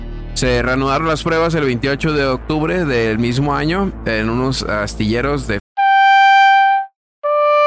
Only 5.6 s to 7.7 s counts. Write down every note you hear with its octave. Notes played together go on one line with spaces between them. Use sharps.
G5
D5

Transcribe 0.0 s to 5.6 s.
Se reanudaron las pruebas el 28 de octubre del mismo año en unos astilleros de